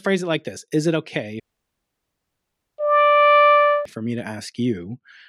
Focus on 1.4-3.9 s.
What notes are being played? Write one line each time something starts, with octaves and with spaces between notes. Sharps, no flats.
D5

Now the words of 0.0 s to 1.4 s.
phrase it like this: Is it okay